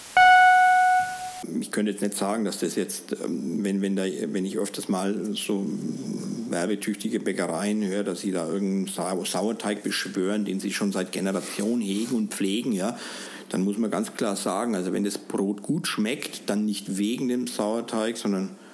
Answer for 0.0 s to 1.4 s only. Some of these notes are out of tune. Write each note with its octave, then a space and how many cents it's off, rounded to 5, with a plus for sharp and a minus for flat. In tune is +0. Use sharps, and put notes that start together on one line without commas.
F#5 -10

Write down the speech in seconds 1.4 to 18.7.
ich könnte jetzt nicht sagen, dass das jetzt, ähm, wenn, wenn, da, wenn ich öfters mal so werbetüchtige Bäckereien höre, dass sie da irgendeinen Sauerteig beschwören, den sie schon seit Generationen hegen und pflegen, ja, dann muss man ganz klar sagen, also wenn das Brot gut schmeckt, dann nicht wegen dem Sauerteig, sondern